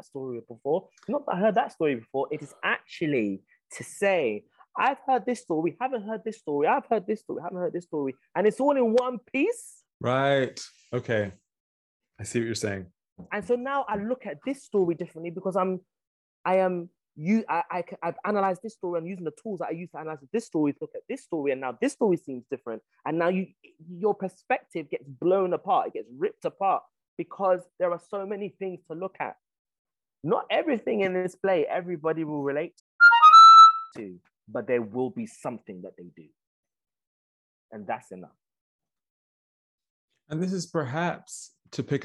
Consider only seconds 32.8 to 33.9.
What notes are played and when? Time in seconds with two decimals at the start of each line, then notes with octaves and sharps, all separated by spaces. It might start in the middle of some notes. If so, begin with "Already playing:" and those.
33.01 F6
33.11 A#5
33.22 D#6
33.32 E6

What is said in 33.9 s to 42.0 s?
to, but there will be something that they do, and that's enough. And this is perhaps to pick